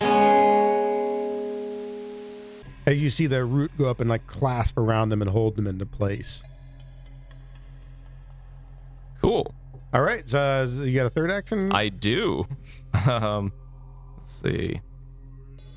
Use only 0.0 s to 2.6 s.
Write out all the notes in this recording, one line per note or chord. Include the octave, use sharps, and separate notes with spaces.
G#3 B3 C#4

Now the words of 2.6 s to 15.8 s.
as you see the root go up and like clasp around them and hold them into place. Cool. All right, so uh, you got a third action. I do. Um, let's see.